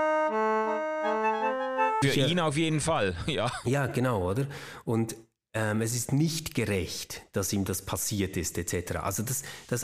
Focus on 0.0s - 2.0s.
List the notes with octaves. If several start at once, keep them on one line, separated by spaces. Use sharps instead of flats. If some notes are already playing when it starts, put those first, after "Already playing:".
Already playing: D#4
A3
D#4
A3 G#5
A5
G#5
C4 A5
G#5
A4 A5